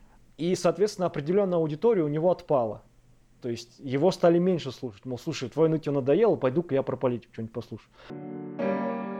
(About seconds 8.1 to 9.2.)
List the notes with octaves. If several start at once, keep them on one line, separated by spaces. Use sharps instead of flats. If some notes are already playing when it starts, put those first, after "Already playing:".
Already playing: D3 F#3 A#3
G3 A#3 C#4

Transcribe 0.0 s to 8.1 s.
И, соответственно, определенная аудитория у него отпала. То есть его стали меньше слушать. Мол, слушай, твое нытье надоело, пойду-ка я про политику что-нибудь послушаю.